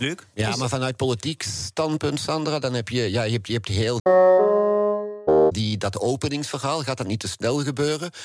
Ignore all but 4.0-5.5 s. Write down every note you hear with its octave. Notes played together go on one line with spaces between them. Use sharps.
F#3
G#3
D#2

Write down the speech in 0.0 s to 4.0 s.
Luc? Ja, maar vanuit politiek standpunt, Sandra, dan heb je, ja, je hebt, je hebt heel